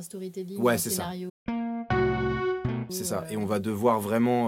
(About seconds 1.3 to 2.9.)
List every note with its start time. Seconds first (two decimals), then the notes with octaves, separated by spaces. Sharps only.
1.48 A#3
1.90 C2 A2 F#3 F#4
2.64 B2 A3